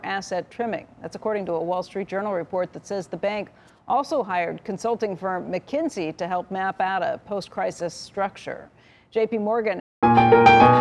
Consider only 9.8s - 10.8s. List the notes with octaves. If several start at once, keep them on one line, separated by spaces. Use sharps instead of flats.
A#2 G#5
G5
A#2 A#4
G5
B2 G#5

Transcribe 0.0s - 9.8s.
asset trimming. That's according to a Wall Street Journal report that says the bank also hired consulting firm McKinsey to help map out a post crisis structure. JP Morgan